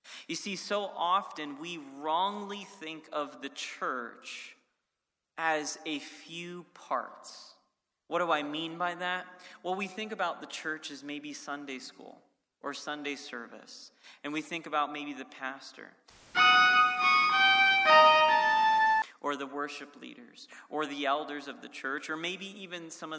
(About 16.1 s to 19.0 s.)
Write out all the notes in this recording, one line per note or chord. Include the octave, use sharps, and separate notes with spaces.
F#5 D#6
C#6 D#6
G5
D#5 A#5
A5